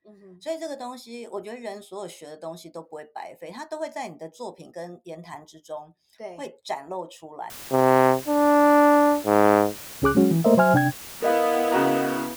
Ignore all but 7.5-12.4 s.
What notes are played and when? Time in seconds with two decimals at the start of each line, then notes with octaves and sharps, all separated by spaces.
7.72 C3
8.28 D4
9.26 G#2
10.02 C#2 C#4 G#4 D6 F#6
10.15 F#3 G#3 C#4 F#4
10.31 E3
10.44 A3 A#3 A#4 C5 D#5 E5
10.57 F#3 C5 E5 G#5 F6
10.73 C3 D4 G5 G#6
11.22 B3 E4 A#4 D#5 F5
11.72 C#3 F#4 A#5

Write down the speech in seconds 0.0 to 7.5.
嗯哼所以这个东西，我觉得人所有学的东西都不会白费，它都会在你的作品跟言谈之中对会展露出来。